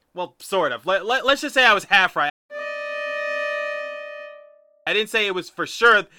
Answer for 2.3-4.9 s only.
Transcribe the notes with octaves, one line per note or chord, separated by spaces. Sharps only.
D5 D#5